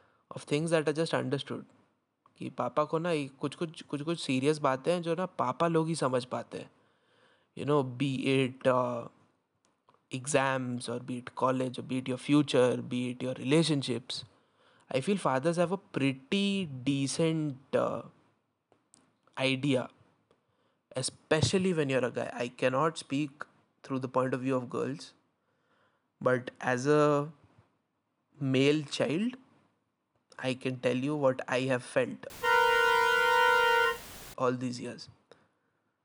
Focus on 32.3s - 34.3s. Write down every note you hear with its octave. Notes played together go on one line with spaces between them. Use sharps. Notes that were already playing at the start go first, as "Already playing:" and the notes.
A#4 B4 A#5 C6